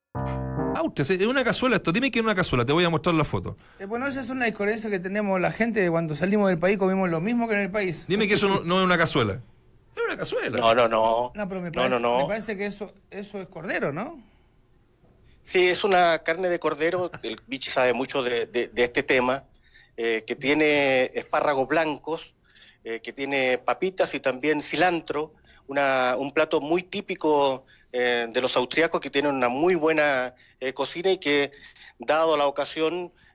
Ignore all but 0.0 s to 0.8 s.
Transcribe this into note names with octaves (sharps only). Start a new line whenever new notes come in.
C2
C3 D#3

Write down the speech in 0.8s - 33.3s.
Austria, es una cazuela esto. Dime que es una cazuela, te voy a mostrar la foto. Eh, bueno, esa es una incoherencia que tenemos la gente de cuando salimos del país comimos lo mismo que en el país. Dime que eso no, no es una cazuela. Es una cazuela. No, no, no. No, pero me no, parece, no, no. me parece que eso, eso es cordero, ¿no? Sí, es una carne de cordero, el Vichy sabe mucho de, este tema, eh, que tiene espárragos blancos, eh, que tiene papitas y también cilantro, una, un plato muy típico eh, de los austriacos que tienen una muy buena cocina y que, dado la ocasión,